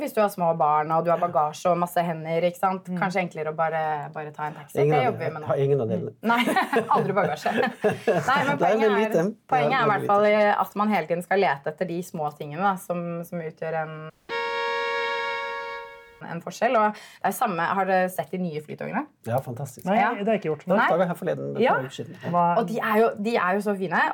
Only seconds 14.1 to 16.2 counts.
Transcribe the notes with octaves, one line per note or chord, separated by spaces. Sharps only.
A#4 C#5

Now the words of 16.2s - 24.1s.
en forskjell. Og det er samme, Har dere sett de nye flytogene? Ja, fantastisk. Nei, det har jeg ikke gjort. Det Nei. jeg her forleden. Ja. Og de er, jo, de er jo så fine.